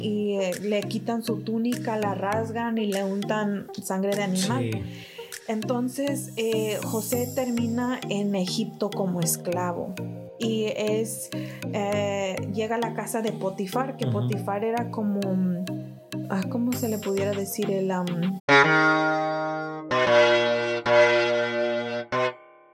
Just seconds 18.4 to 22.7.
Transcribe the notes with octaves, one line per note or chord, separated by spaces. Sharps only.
C#3
D#3
B2
A#2
A#2
B2